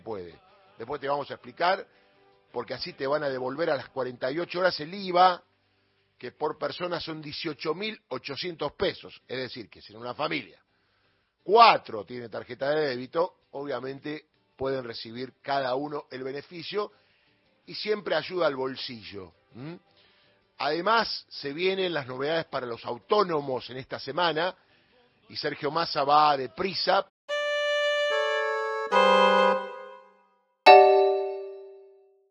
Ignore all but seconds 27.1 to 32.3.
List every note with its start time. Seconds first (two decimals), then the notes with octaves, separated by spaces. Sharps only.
27.29 D5
28.11 A4 C#5
28.91 G3 G#4 B4 C5
30.66 G4 D5 D#5 F#5 A5